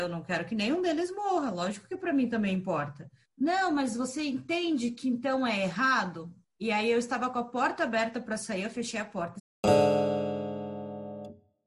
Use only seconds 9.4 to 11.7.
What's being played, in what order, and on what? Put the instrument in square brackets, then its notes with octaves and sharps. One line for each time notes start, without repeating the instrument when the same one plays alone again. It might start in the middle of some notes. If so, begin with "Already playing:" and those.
[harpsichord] G#2 D3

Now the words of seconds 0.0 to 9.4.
Eu não quero que nenhum deles morra. Lógico que para mim também importa. Não, mas você entende que então é errado? E aí eu estava com a porta aberta para sair, eu fechei a porta e